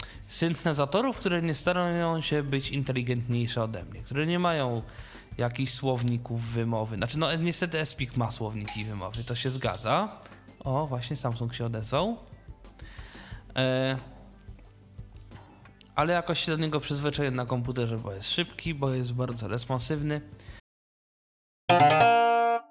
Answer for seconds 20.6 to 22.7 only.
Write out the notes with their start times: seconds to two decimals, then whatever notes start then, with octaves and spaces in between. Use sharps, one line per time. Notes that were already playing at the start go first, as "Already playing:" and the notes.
21.69 F3
21.80 D3
21.90 D#3
22.00 A#3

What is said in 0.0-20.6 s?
syntezatorów, które nie starają się być inteligentniejsze ode mnie, które nie mają jakichś słowników wymowy. Znaczy, no niestety Espik ma słowniki wymowy, to się zgadza. O, właśnie Samsung się odezwał. E, ale jakoś się do niego przyzwyczaiłem na komputerze, bo jest szybki, bo jest bardzo responsywny.